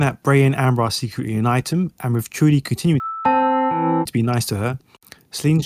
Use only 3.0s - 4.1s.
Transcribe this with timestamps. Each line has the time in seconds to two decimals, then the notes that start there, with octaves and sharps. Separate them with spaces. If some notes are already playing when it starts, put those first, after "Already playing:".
Already playing: E6
3.25 C4 A5
3.71 E3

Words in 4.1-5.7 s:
to be nice to her, Salene's